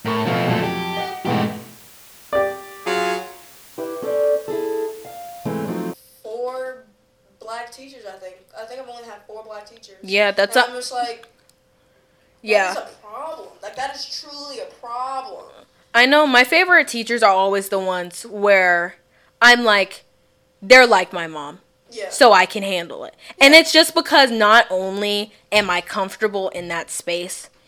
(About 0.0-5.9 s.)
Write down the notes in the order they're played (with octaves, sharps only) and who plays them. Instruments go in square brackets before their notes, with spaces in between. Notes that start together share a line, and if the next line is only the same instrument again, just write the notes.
[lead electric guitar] A2 [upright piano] A#4 C#6
[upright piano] B2 F5 [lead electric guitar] F3 A3
[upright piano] F2 F#3 [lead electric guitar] A#2 A3
[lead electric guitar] G4
[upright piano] D#5 F#5
[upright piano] E2 G#2 B2 [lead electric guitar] A3 G4
[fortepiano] G4 D5
[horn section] F#3 F4 G#4
[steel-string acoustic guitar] E4 G4 B4
C#4 A4 B4 C5 D5
E4 G#4 A4
F5
G#2 E3 G#3 A3 C4 C#4
F3 F#3 A3 C4 D#4